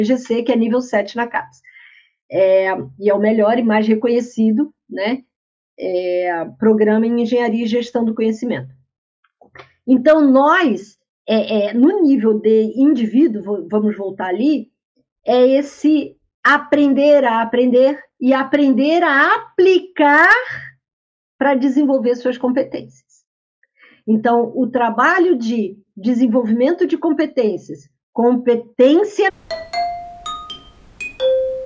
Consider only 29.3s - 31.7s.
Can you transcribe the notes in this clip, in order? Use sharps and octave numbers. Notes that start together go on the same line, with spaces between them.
E5
F5
D#6
G7
D#7
C5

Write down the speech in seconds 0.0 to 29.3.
EGC, que é nível 7 na CAPES. é, e é o melhor e mais reconhecido né, é, programa em engenharia e gestão do conhecimento. Então, nós, é, é, no nível de indivíduo, vamos voltar ali, é esse aprender a aprender e aprender a aplicar para desenvolver suas competências. Então, o trabalho de desenvolvimento de competências, competência